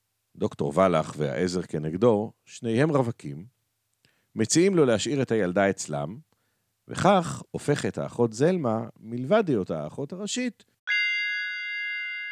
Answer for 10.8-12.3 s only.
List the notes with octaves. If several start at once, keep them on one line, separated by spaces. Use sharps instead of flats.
F#6 G#6 C7 F7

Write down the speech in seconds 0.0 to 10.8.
דוקטור ולך והעזר כנגדו, שניהם רווקים, מציעים לו להשאיר את הילדה אצלם, וכך הופכת האחות זלמה, מלבד היותה האחות הראשית,